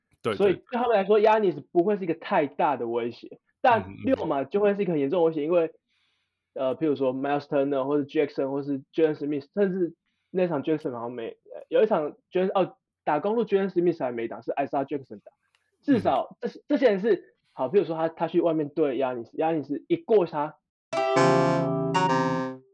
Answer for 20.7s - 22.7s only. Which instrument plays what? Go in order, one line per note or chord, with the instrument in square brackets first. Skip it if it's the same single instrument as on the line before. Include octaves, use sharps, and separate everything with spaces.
[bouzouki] E4 G4
[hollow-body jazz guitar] E2 C#3 [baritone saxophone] F3
[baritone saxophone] F#3 [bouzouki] A#5
[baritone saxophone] C3